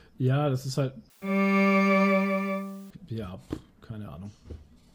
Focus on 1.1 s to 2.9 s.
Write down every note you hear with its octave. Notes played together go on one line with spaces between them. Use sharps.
G3 D5